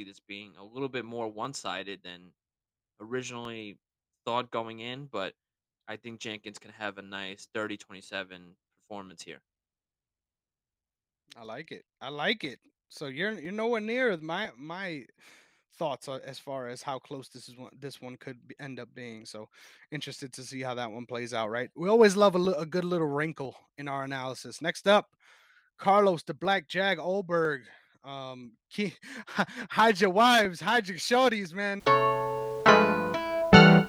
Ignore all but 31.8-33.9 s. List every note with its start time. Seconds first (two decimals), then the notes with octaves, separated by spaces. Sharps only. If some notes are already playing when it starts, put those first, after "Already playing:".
31.86 C3 A4 C#5
32.66 G2 F3 G#3 A3 B4
33.14 E4
33.53 F2 E3 F3 G3 A4 F#5 F6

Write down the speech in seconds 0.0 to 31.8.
this being a little bit more one sided than originally thought going in. But I think Jenkins can have a nice 30 27 performance here. I like it. I like it. So you're you're nowhere near my my thoughts uh, as far as how close this is one this one could be, end up being. So interested to see how that one plays out. Right. We always love a, a good little wrinkle in our analysis. Next up, Carlos the Black Jag Ulberg. Um, key, hide your wives, hide your shorties, man.